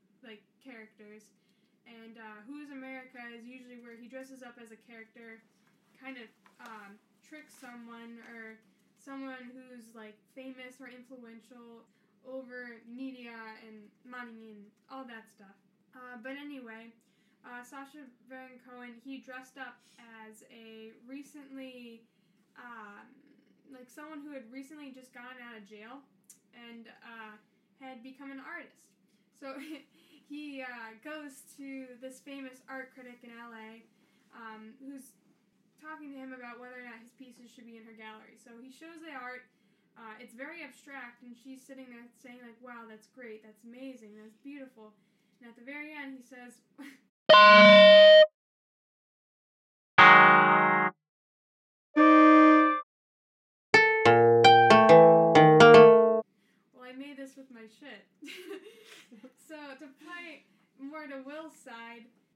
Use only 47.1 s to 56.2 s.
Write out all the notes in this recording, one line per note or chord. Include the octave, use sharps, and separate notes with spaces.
D#5 C6
D#3 F#3 G#3
D#4 C5 D5 D6
A4
A#2
G5
A3
E3
D#3
A#3
A3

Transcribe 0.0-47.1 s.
like characters, and uh, "Who Is America" is usually where he dresses up as a character, kind of um, tricks someone or someone who's like famous or influential over media and money and all that stuff. Uh, but anyway, uh, Sacha Baron Cohen he dressed up as a recently, um, like someone who had recently just gotten out of jail and uh, had become an artist. So he uh, goes to this famous art critic in LA, um, who's talking to him about whether or not his pieces should be in her gallery. So he shows the art. Uh, it's very abstract, and she's sitting there saying like, "Wow, that's great. That's amazing. That's beautiful." And at the very end, he says,